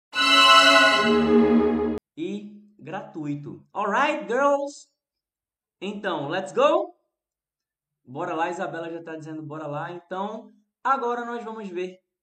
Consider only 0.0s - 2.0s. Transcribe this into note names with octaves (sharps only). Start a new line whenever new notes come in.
C#4 E5 C6 E6 F#6
D#2 G#4